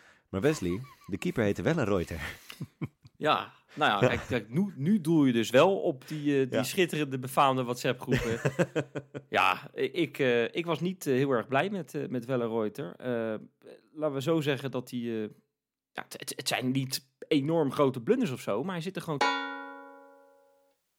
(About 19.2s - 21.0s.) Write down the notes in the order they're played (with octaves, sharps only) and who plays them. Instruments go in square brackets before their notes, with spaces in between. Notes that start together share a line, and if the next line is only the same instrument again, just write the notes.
[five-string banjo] C#4 A#4 B4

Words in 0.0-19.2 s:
Maar Wesley, de keeper heette wel een Reuter. Ja, nou ja, kijk, kijk nu, nu doel je dus wel op die, uh, die Ja. schitterende befaamde WhatsApp-groepen. ja, ik, uh, ik was niet uh, heel erg blij met, met Wellenreuter. laten we zo zeggen dat hij... ja, het, het zijn niet enorm grote blunders of zo, maar hij zit er gewoon